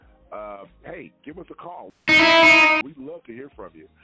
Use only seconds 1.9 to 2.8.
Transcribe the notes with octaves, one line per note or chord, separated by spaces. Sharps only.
D#4
E4
D#4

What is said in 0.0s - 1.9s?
Uh, hey, give us a call.